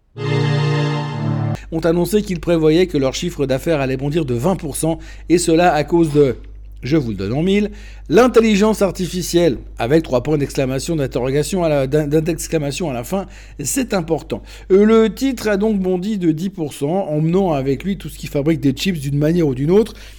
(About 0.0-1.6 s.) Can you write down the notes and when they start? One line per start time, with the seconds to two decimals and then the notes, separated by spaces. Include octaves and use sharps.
0.14 A#2 D3 G#4 A5 A#5 C6
1.10 A2 D3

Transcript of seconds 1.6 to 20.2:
ont annoncé qu'ils prévoyaient que leur chiffre d'affaires allait bondir de 20%, et cela à cause de je vous le donne en mille, l'intelligence artificielle, avec trois points d'exclamation, d'interrogation d'exclamation à la fin, c'est important. Euh, le titre a donc bondi de 10%, emmenant avec lui tout ce qui fabrique des chips d'une manière ou d'une autre.